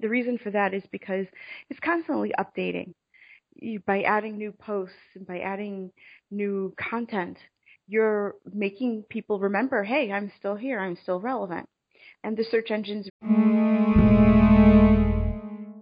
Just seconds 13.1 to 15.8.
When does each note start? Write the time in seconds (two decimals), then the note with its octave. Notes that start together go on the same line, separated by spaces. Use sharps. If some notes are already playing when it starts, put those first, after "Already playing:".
13.24 G#3 A3
13.95 D#1 G#2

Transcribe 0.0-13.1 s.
the reason for that is because it's constantly updating. You, by adding new posts and by adding new content, you're making people remember, hey, I'm still here, I'm still relevant. And the search engines